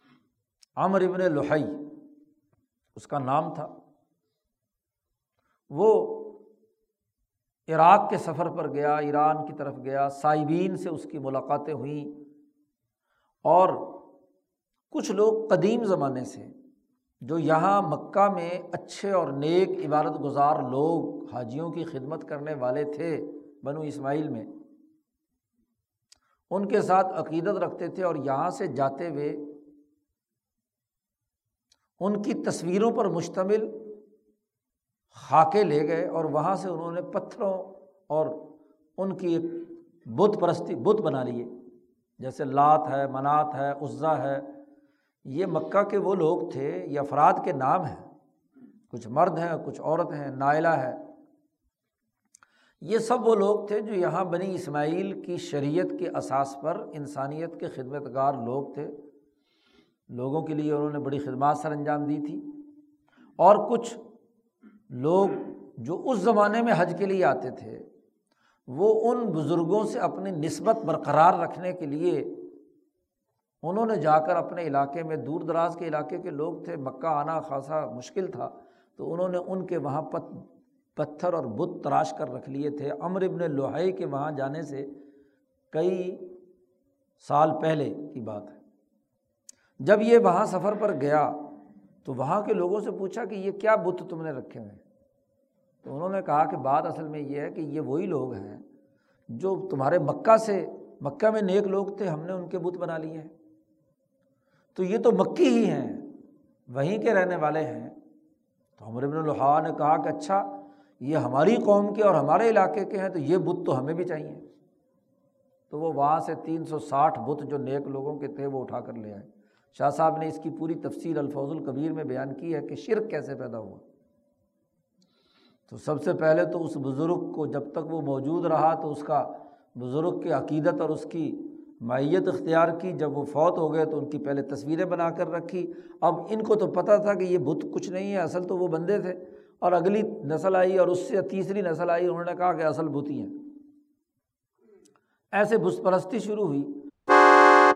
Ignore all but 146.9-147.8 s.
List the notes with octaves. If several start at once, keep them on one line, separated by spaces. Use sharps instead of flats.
D4 F#4 G#4 C5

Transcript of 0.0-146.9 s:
عمر ابن لحی، اس کا نام تھا۔ وہ عراق کے سفر پر گیا، ایران کی طرف گیا سائبین سے اس کی ملاقاتیں ہوئیں اور کچھ لوگ قدیم زمانے سے جو یہاں مکہ میں اچھے اور نیک عبادت گزار لوگ حاجیوں کی خدمت کرنے والے تھے بنو اسماعیل میں۔ ان کے ساتھ عقیدت رکھتے تھے اور یہاں سے جاتے ہوئے ان کی تصویروں پر مشتمل خاکے لے گئے اور وہاں سے انہوں نے پتھروں اور ان کی ایک بت پرستی، بت بنا لیے۔ جیسے لات ہے، منات ہے عزا ہے۔ یہ مکہ کے وہ لوگ تھے، یہ افراد کے نام ہیں۔ کچھ مرد ہیں، کچھ عورت ہیں، نائلہ ہے۔ یہ سب وہ لوگ تھے جو یہاں بنی اسماعیل کی شریعت کے اساس پر انسانیت کے خدمت گار لوگ تھے۔ لوگوں کے لیے انہوں نے بڑی خدمات سر انجام دی تھی۔ اور کچھ لوگ جو اس زمانے میں حج کے لیے آتے تھے، وہ ان بزرگوں سے اپنی نسبت برقرار رکھنے کے لیے انہوں نے جا کر اپنے علاقے میں دور دراز کے علاقے کے لوگ تھے، مکہ آنا خاصا مشکل تھا، تو انہوں نے ان کے وہاں پت، پتھر اور بت تراش کر رکھ لیے تھے۔ امر ابن لوہائی کے وہاں جانے سے کئی سال پہلے کی بات ہے۔ جب یہ وہاں سفر پر گیا، تو وہاں کے لوگوں سے پوچھا کہ یہ کیا بت تم نے رکھے ہوئے؟ ہیں تو انہوں نے کہا کہ بات اصل میں یہ ہے کہ یہ وہی لوگ ہیں جو تمہارے مکہ سے، مکہ میں نیک لوگ تھے، ہم نے ان کے بت بنا لیے ہیں۔ تو یہ تو مکی ہی ہیں، وہیں کے رہنے والے ہیں۔ تو عمر ابن الحا نے کہا کہ اچھا یہ ہماری قوم کے اور ہمارے علاقے کے ہیں، تو یہ بت تو ہمیں بھی چاہیے۔ تو وہ وہاں سے تین سو ساٹھ بت جو نیک لوگوں کے تھے، وہ اٹھا کر لے آئے۔ شاہ صاحب نے اس کی پوری تفصیل الفوظ القبیر میں بیان کی ہے کہ شرک کیسے پیدا ہوا۔ تو سب سے پہلے تو اس بزرگ کو جب تک وہ موجود رہا، تو اس کا بزرگ کی عقیدت اور اس کی مائیت اختیار کی، جب وہ فوت ہو گئے تو ان کی پہلے تصویریں بنا کر رکھی۔ اب ان کو تو پتہ تھا کہ یہ بت کچھ نہیں ہے، اصل تو وہ بندے تھے۔ اور اگلی نسل آئی اور اس سے تیسری نسل آئی، انہوں نے کہا کہ اصل بت ہی ہیں۔ ایسے بت پرستی شروع ہوئی